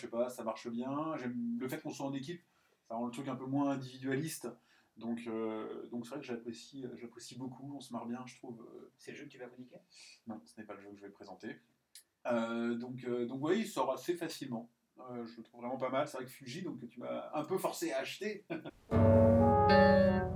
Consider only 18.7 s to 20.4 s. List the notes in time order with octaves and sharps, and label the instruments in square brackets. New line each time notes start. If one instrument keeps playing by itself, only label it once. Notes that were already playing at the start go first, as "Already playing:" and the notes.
[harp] B1 E2 G2 [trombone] A3 [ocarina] A#3
[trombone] G#4
[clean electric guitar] G3 [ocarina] C#5
[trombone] F#3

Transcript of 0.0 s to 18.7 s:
sais pas, ça marche bien. J'aime le fait qu'on soit en équipe, ça rend le truc un peu moins individualiste. Donc, euh, donc c'est vrai que j'apprécie, j'apprécie beaucoup, on se marre bien, je trouve. euh, C'est le jeu que tu vas chroniquer non, ce n'est pas le jeu que je vais présenter. Euh, donc, euh, donc oui, il sort assez facilement. Euh, je le trouve vraiment pas mal. C'est vrai que Fuji, donc tu m'as un peu forcé à acheter.